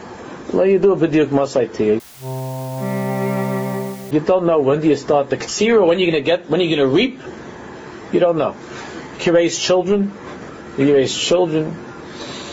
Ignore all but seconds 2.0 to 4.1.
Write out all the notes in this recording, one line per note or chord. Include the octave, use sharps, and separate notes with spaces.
C3
G3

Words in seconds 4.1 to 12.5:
You don't know when do you start the Ksira, when you're going to get, when you're going to reap. You don't know. You raise children, you raise children,